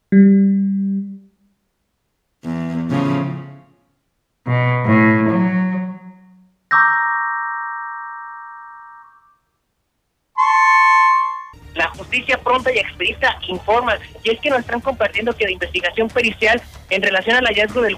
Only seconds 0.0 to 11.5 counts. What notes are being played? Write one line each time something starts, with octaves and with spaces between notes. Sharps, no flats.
G3
E2
A2 C#3 F3
B2
A2
F#3
A#5 C#6 D6 E6 G6 A#6
A5 C6 C#6